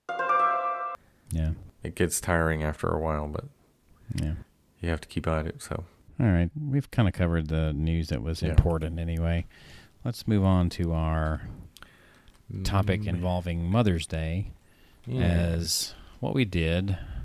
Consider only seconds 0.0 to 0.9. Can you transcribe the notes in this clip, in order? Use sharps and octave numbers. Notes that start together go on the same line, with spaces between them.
F5
C5
D6
E5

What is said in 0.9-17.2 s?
Yeah, It gets tiring after a while, but yeah. you have to keep at it. So All right, we've kind of covered the news that was Yeah. important anyway. Let's move on to our topic Mm, involving Mother's Day. yeah. As what we did